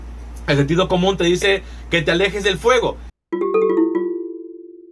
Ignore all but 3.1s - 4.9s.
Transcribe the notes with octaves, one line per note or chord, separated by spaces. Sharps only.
F4
G4
A4
G4
F4
E4
F4